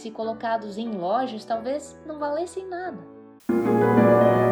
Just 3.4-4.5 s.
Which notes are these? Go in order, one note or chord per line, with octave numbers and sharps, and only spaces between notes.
A#2 F4
A#2 G#4
F#3 B4
A#2 D5
D5
F#3
D#5
F#3 D5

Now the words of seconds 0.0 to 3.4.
se colocados em lojas, talvez não valessem nada,